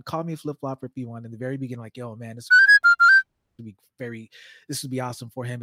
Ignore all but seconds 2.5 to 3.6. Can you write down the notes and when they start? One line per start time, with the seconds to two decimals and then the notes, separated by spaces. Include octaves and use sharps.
2.51 F#6
2.59 G6
2.68 G#6
2.84 F6
3.00 F6
3.09 G6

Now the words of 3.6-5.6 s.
would be very, this would be awesome for him.